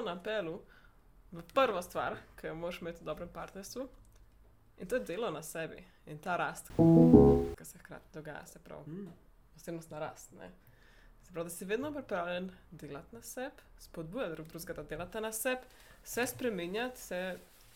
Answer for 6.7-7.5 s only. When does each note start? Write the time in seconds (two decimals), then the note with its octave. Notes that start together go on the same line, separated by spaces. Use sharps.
6.79 E3
6.96 B3
7.13 C#2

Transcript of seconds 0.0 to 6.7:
napelu v prvo stvar, ki jo moraš imeti v dobrem partnerstvu. In to je delo na sebi in ta rast,